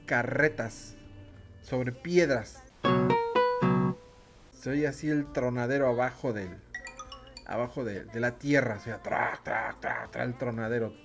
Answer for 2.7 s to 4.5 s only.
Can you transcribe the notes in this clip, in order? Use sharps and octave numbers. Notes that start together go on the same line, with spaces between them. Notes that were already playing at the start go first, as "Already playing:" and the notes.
C#2 B2 F#3 C#5
A#4
B4
C#2 B2 F#3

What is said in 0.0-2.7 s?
carretas sobre piedras.